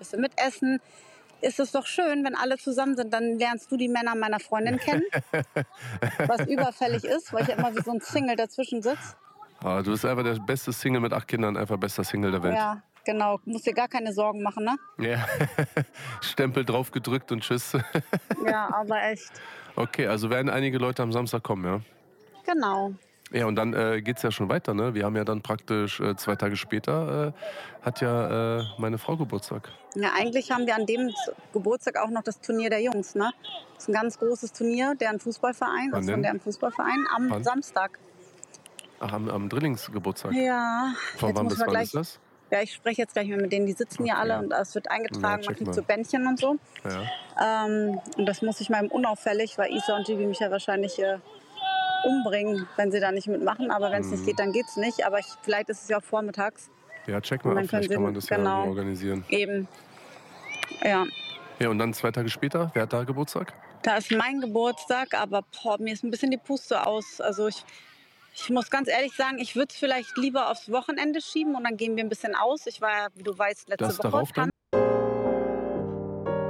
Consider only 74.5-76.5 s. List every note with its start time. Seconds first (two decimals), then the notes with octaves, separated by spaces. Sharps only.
74.73 A#1 A#2 G3 C4 G#4 C5
75.24 A#1 A#2 G3 C4
75.75 G2 D#3 G3
76.26 D#3 G3 A#4 C#5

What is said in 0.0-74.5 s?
bisschen mit Essen, ist es doch schön, wenn alle zusammen sind. Dann lernst du die Männer meiner Freundin kennen, was überfällig ist, weil ich ja immer wie so ein Single dazwischen sitze. Ah, du bist einfach der beste Single mit acht Kindern, einfach bester Single der Welt. Ja, genau. Musst dir gar keine Sorgen machen, ne? Ja. Stempel drauf gedrückt und tschüss. Ja, aber echt. Okay, also werden einige Leute am Samstag kommen, ja? Genau. Ja, und dann äh, geht's ja schon weiter, ne? Wir haben ja dann praktisch äh, zwei Tage später äh, hat ja äh, meine Frau Geburtstag. Ja, eigentlich haben wir an dem Geburtstag auch noch das Turnier der Jungs, ne? Das ist ein ganz großes Turnier, deren Fußballverein, Wann also von deren Fußballverein am Wann? Samstag. Ach, am, am Drillingsgeburtstag. Ja, Von jetzt wann bis wann gleich. ist das? Ja, ich spreche jetzt gleich mal mit denen. Die sitzen hier Okay. alle und es wird Ja, eingetragen, check man kriegt mal. so Bändchen und so. Ja. Ähm, und das muss ich mal unauffällig, weil Isa und Gibi mich ja wahrscheinlich äh, umbringen, wenn sie da nicht mitmachen. Aber wenn es Mhm. nicht geht, dann geht's nicht. Aber ich, vielleicht ist es ja auch vormittags. ja, check mal dann ab, vielleicht kann man das ja genau. organisieren. Eben. Ja. Ja, und dann zwei Tage später, wer hat da Geburtstag? Da ist mein Geburtstag, aber boah, mir ist ein bisschen die Puste aus. Also ich, ich muss ganz ehrlich sagen, ich würde es vielleicht lieber aufs Wochenende schieben und dann gehen wir ein bisschen aus. Ich war ja, wie du weißt, letzte Das Woche darauf dann?